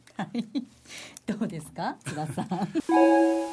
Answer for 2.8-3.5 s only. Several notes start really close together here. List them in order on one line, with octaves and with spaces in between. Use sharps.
E4 F#5 G#5 C#5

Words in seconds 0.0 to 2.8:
はい。どうですか津田さん？